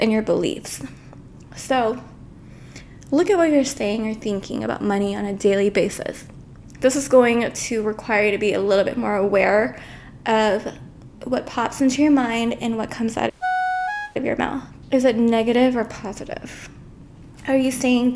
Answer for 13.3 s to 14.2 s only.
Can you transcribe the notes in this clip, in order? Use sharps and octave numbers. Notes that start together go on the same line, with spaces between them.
F#5
G#5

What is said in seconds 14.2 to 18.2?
of your mouth. Is it negative or positive? Are you saying